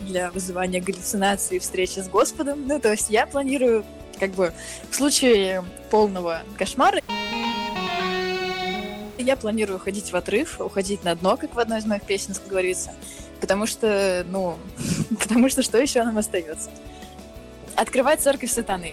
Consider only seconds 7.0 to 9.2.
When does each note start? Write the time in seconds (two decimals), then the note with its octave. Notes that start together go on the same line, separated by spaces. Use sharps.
7.09 G#3 A#4
7.31 A#3 G#4
7.43 A#4
7.53 G#3
7.76 F#3 F#4
7.87 F4
7.97 F#3 F#4
8.41 F#3
8.62 F#3
8.74 G#3